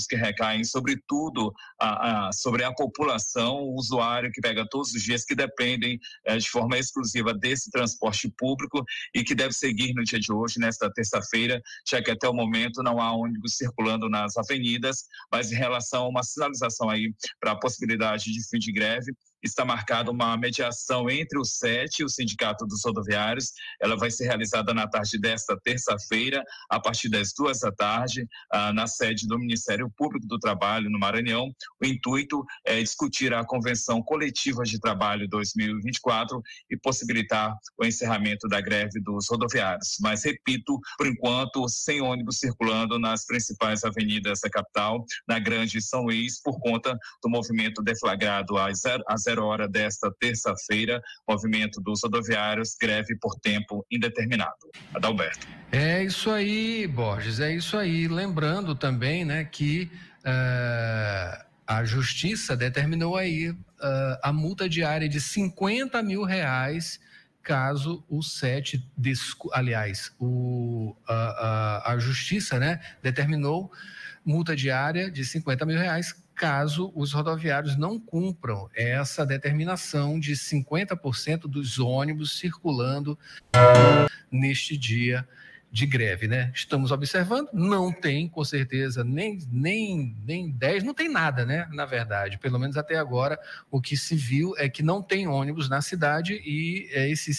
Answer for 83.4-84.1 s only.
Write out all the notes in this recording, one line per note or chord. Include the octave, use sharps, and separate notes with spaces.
B2 B3
D3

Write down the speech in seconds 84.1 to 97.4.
neste dia de greve, né? Estamos observando, não tem, com certeza, nem, nem, nem 10, não tem nada, né? Na verdade, pelo menos até agora, o que se viu é que não tem ônibus na cidade e é, esses